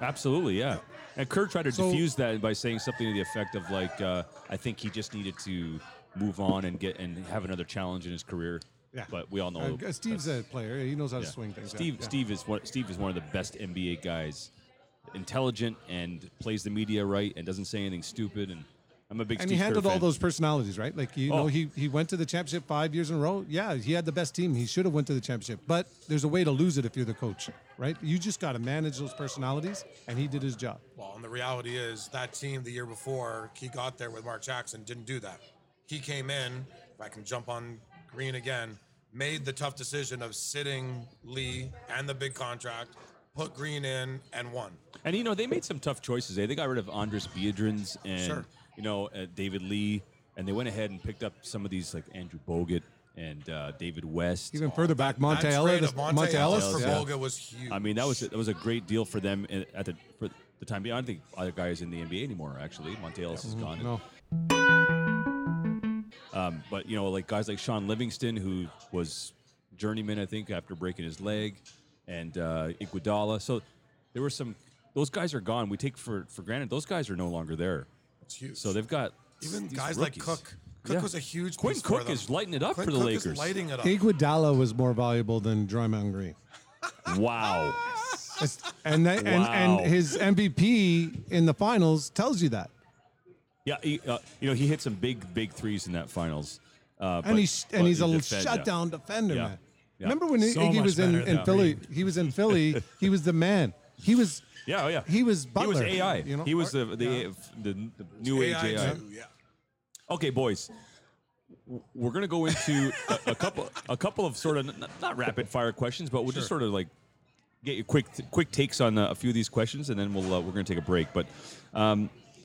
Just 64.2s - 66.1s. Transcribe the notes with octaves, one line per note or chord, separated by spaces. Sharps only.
E3
C#4 B4
E3
E3
A3
C#4
E3
A3
A3